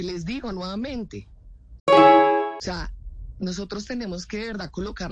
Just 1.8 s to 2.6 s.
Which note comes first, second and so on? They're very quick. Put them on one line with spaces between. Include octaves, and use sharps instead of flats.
C#5 G#4 E4